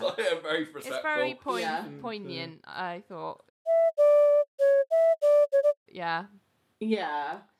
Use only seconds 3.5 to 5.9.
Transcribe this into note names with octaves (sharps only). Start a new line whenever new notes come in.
E5
D5
C#5
E5
D5
C#5
D5